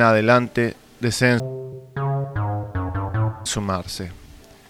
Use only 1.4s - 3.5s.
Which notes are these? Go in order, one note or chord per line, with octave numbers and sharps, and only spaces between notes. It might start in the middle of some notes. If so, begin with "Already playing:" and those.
Already playing: C3
C#3
G#2
F#2
G2
A2